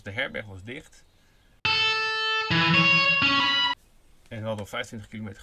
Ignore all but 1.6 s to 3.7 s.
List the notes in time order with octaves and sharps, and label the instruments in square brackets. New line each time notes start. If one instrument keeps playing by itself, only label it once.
[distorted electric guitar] A4
E3
C#5
C#4
B5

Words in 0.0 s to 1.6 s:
de herberg was dicht.